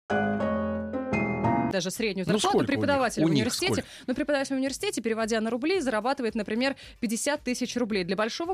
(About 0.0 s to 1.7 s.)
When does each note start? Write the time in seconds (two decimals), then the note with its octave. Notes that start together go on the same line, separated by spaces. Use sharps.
0.10 G#1 G#4 D5 F#5 F#6
0.38 F1 C#5 D#5
0.93 C4
1.12 E1 C2 C7 D#7
1.44 E2 A#2 C#3 A#5